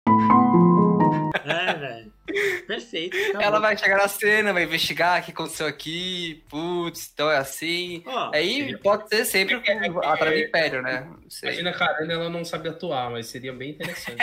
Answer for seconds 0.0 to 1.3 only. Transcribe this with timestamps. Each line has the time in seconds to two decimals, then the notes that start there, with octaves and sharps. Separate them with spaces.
0.07 A2 B5
0.30 B3 C6
0.53 F3
0.77 G#3
0.99 D#3 A#5